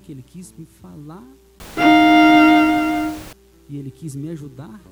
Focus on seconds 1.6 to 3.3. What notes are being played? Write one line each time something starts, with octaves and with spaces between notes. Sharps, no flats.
D#4 F5